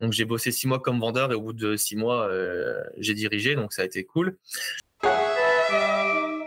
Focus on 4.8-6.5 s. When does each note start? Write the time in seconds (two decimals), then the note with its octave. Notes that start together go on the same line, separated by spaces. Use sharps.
5.03 G#4 C#5 E5 F#5
5.37 B4 A5
5.70 G3 D6
6.13 D#4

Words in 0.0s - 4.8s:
Donc, j'ai bossé six mois comme vendeur et au bout de six mois, euh, j'ai dirigé. Donc, ça a été cool.